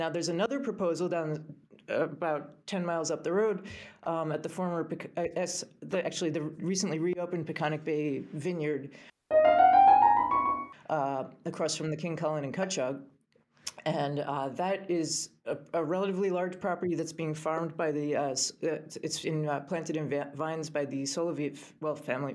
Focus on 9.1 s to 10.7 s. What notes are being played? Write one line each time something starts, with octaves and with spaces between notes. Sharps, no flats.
D#5
F5
F#5
G5
G#5
A#5
B5
C#6
C#6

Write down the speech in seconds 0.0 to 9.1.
Now, there's another proposal down about 10 miles up the road um, at the former, uh, the, actually the recently reopened Peconic Bay Vineyard